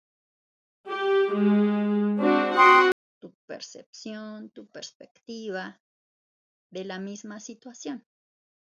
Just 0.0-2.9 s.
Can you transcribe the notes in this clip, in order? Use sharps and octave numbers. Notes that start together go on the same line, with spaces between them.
G4
G#3
C4 D4 F#4
F#4 F#5 G5 C6 D#6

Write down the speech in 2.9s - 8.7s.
tu percepción, tu perspectiva de la misma situación.